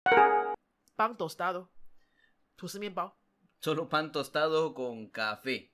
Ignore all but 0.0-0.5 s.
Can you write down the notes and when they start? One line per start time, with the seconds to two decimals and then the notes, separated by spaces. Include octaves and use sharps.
0.06 F#5
0.12 A#4
0.17 G#4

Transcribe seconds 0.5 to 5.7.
pan tostado，吐司面包。Solo pan tostado con café。